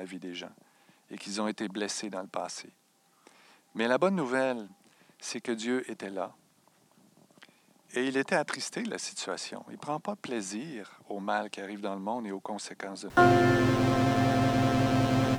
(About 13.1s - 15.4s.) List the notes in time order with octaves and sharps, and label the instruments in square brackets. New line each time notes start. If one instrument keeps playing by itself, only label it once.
[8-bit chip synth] A2 C3 C4 [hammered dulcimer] F4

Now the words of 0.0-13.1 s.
vie des gens et qu'ils ont été blessés dans le passé. Mais la bonne nouvelle, c'est que Dieu était là. Et il était attristé de la situation. Il ne prend pas plaisir au mal qui arrive dans le monde et aux conséquences de